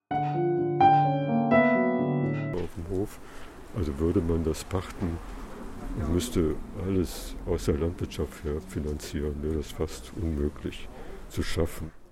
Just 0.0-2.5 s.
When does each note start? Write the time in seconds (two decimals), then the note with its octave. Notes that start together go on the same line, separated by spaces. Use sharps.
0.11 D3 F#5
0.34 F3
0.58 D3
0.81 D3 G5
1.04 C#4
1.28 A#3
1.51 B3 E5
1.75 F#3
1.99 D3
2.22 A2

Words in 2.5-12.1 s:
auf dem Hof. Also würde man das pachten und müsste alles aus der Landwirtschaft her finanzieren. Ne? Das fast unmöglich zu schaffen.